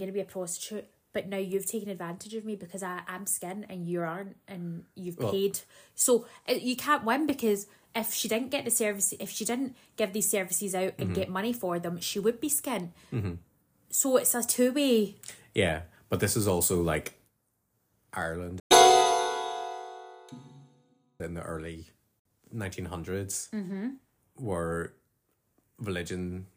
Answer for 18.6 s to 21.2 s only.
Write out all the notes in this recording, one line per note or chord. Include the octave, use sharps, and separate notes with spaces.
F#4 G#4 A4 B4 F5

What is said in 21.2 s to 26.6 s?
in the early 1900s, Mm-hmm. where religion